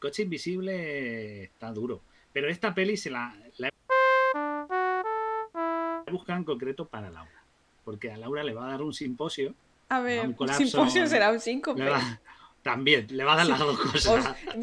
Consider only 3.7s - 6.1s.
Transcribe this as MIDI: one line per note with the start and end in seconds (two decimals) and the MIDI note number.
3.90 4.30 72
4.34 4.62 62
4.71 5.00 66
5.04 5.42 69
5.56 5.99 64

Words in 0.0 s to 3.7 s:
coche invisible está duro. Pero esta peli se la, he